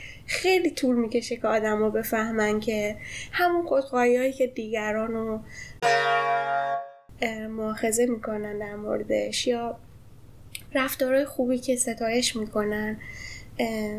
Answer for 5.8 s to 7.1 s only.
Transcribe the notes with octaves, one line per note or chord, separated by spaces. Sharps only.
C#3 A#3